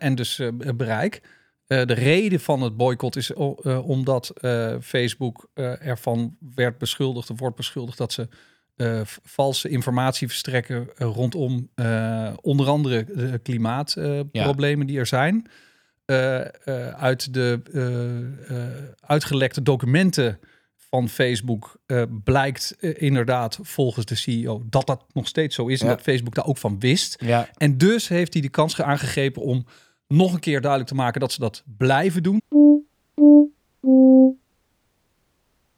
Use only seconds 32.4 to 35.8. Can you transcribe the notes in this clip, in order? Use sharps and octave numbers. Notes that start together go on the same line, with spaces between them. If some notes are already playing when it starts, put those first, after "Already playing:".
D4
D4
C4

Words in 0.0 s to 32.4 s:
En dus bereik. De reden van het boycott is omdat Facebook ervan werd beschuldigd, of wordt beschuldigd dat ze eh, valse informatie verstrekken eh, rondom eh, onder andere de klimaatproblemen die er zijn. Uit de uitgelekte documenten van Facebook blijkt inderdaad volgens de CEO dat dat nog steeds zo is en dat Facebook daar ook van wist. Ja, En dus heeft hij de kans aangegrepen om nog een keer duidelijk te maken dat ze dat blijven doen.